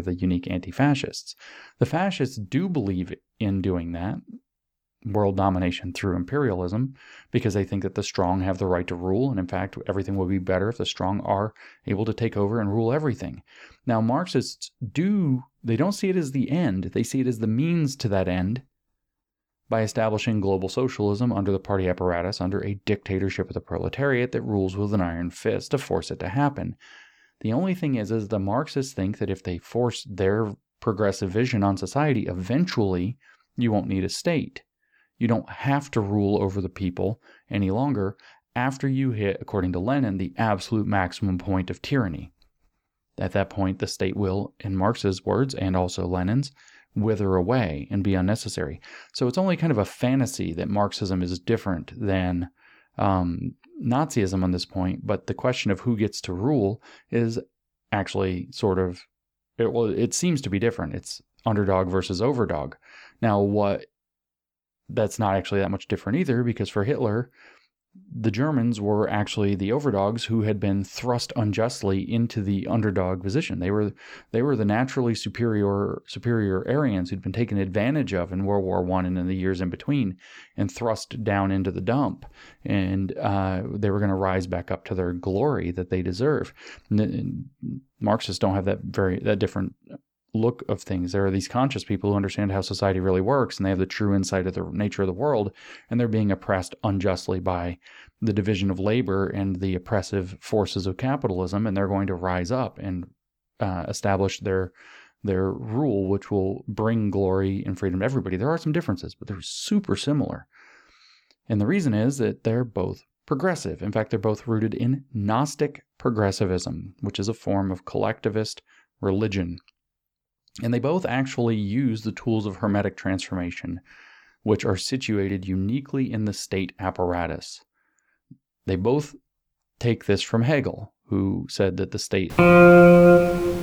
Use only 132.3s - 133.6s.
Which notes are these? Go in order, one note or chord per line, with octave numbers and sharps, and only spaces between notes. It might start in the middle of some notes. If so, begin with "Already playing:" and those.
F3